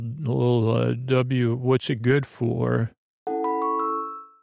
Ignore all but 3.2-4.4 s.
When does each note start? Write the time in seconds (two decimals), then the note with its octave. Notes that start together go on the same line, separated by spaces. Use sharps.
3.27 C#4 E4 A4 F#5
3.44 B5
3.62 C#6
3.79 E6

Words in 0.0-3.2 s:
little uh, W, what's it good for?